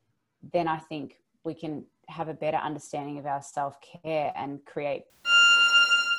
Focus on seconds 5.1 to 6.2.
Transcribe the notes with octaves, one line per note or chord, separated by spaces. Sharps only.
F6